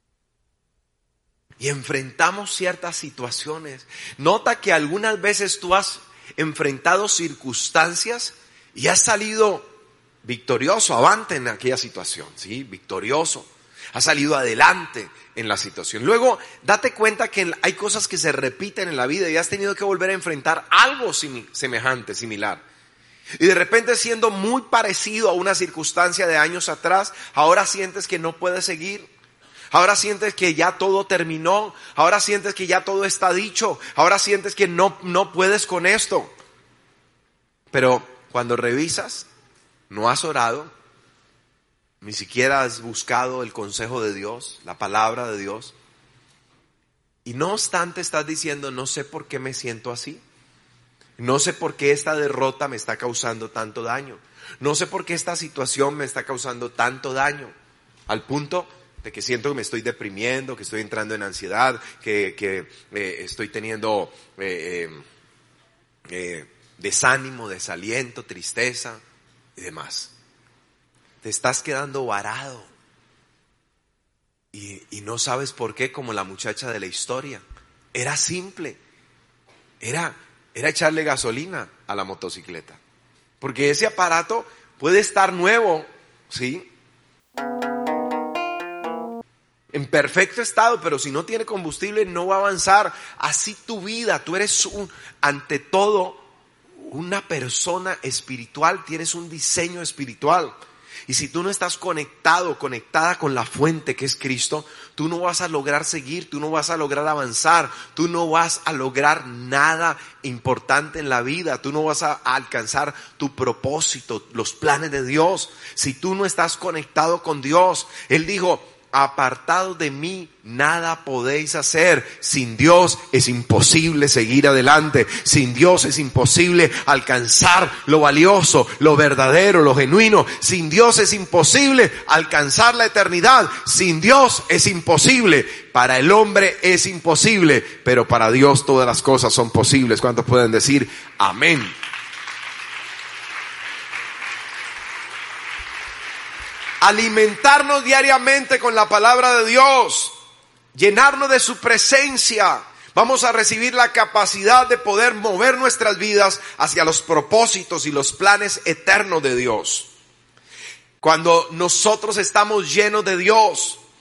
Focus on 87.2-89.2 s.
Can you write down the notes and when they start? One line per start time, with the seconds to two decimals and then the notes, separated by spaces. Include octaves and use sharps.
87.37 C#3 B3
87.62 C#3
87.87 D#3
88.11 D#3
88.35 F4
88.60 F3
88.84 E3 A#3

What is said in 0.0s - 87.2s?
Y enfrentamos ciertas situaciones. Nota que algunas veces tú has enfrentado circunstancias y has salido victorioso, avante en aquella situación, ¿sí? Victorioso. Has salido adelante en la situación. Luego, date cuenta que hay cosas que se repiten en la vida y has tenido que volver a enfrentar algo semejante, similar. Y de repente siendo muy parecido a una circunstancia de años atrás, ahora sientes que no puedes seguir. Ahora sientes que ya todo terminó. Ahora sientes que ya todo está dicho. Ahora sientes que no, no puedes con esto. Pero cuando revisas, no has orado, ni siquiera has buscado el consejo de Dios, la palabra de Dios. Y no obstante estás diciendo, no sé por qué me siento así. No sé por qué esta derrota me está causando tanto daño. No sé por qué esta situación me está causando tanto daño. Al punto de que siento que me estoy deprimiendo, que estoy entrando en ansiedad, que, eh, estoy teniendo eh, eh, desánimo, desaliento, tristeza y demás. te estás quedando varado. Y, y, no sabes por qué, como la muchacha de la historia. Era simple. Era, era echarle gasolina a la motocicleta. Porque ese aparato puede estar nuevo, ¿sí?